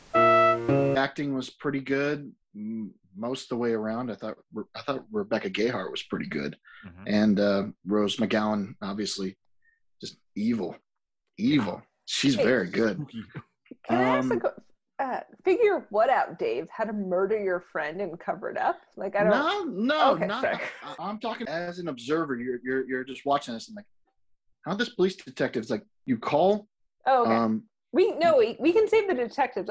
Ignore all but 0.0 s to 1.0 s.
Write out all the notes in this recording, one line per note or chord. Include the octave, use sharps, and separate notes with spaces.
A#2 A#3 E5
C#3 C#4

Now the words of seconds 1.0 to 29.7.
acting was pretty good most of the way around. I thought I thought Rebecca Gayheart was pretty good, Mhm. and uh, Rose McGowan obviously just evil, evil. She's Hey, very good. Can I ask a Um, uh, figure what out, Dave? How to murder your friend and cover it up? Like I don't. No, no, Okay, not. sorry. I, I'm talking as an observer. You're you're you're just watching this and like, how this police detective's like you call. Oh, okay. Um, we no, we, we can save the detectives.